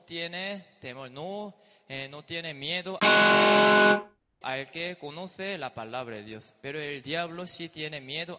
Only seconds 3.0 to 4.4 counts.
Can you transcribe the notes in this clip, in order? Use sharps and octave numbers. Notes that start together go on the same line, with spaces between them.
G#3 F#4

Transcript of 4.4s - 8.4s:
al que conoce la palabra de Dios, pero el diablo sí tiene miedo